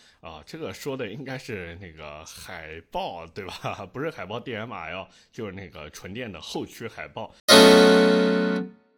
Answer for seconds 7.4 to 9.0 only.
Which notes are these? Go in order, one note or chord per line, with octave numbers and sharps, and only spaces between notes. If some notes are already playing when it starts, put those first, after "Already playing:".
F#3 A3 B3 C#4 F4 D#5